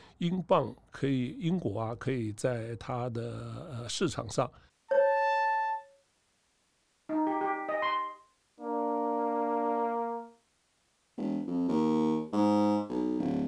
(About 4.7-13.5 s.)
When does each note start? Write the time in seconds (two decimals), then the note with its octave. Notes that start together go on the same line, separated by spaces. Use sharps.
4.91 C#5 A5
7.09 D#4
7.27 G4
7.41 G4
7.69 D#5
7.82 C6
8.60 A#3 D4
11.17 E1
11.48 F2
11.68 D#2
12.32 G#2
12.89 B1
13.19 D1